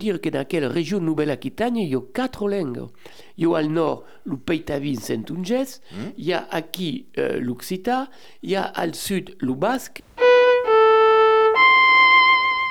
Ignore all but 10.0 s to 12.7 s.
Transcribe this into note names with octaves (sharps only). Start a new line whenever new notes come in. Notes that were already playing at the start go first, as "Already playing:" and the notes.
B4
A4
C6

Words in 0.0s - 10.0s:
dire que dans quelle région Nouvelle-Aquitagne, il y a quatre langues. Il y a au nord le Peitavin Saint-Ungès, il y a aquí euh, l'Occita, il y a au sud le basque,